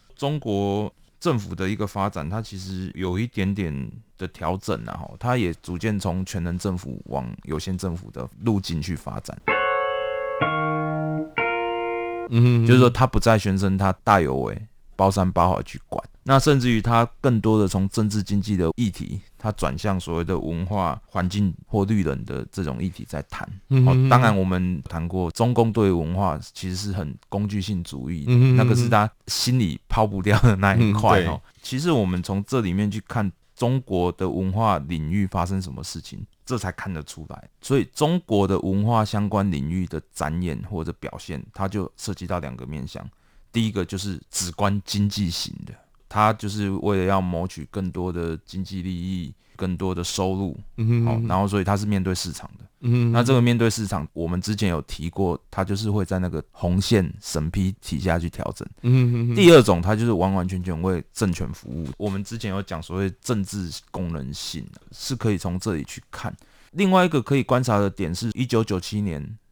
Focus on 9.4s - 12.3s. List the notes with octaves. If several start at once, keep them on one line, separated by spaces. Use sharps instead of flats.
A4 C5 C#5 F#5
D#3 F5 C#6
F4 A#4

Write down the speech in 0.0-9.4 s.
中国政府的一个发展，它其实有一点点的调整，然后它也逐渐从全能政府往有限政府的路径去发展。